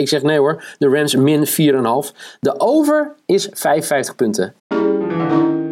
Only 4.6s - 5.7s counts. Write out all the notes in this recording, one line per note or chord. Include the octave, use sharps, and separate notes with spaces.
G3 C#4 E4 G#4
F3
E3
D3
D#3 C#4 E4 A4